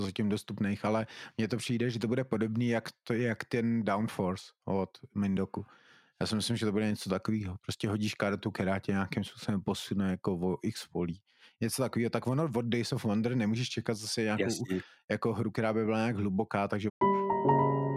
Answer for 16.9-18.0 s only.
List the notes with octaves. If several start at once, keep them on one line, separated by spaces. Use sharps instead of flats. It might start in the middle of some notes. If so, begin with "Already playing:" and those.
G3 B5
A#5
C#3 A#5
B5